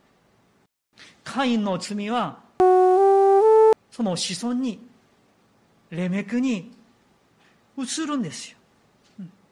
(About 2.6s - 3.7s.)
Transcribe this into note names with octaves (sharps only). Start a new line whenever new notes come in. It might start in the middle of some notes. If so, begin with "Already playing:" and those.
Already playing: F#4
G4
A4